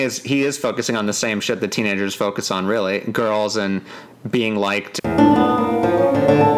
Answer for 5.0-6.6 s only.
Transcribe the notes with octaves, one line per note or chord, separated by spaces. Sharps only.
E2
D4
B3
A#3
F3
C#4
D3
D3
A5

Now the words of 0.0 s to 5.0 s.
is, he is focusing on the same shit that teenagers focus on, really, girls and being liked